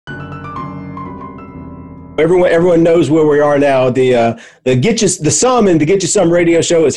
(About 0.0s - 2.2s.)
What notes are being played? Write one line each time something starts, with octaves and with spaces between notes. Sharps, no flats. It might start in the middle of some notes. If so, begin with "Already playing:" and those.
F#1 F#2 D3 F#6
E6
E6
D6
F#1 F#2 D3 C6
C6
E1 E2 C3 G3 B5
C6
E6
E1 E2 C3 G3